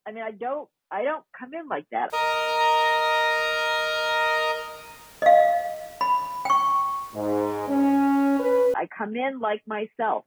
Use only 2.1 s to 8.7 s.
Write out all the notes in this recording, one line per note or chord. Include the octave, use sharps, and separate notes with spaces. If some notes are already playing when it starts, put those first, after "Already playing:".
A#4 D#5 A#5
D#5 F5
B5
G5 C#6
G#2
C#4
B4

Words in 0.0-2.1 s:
I mean, I don't, I don't come in like that.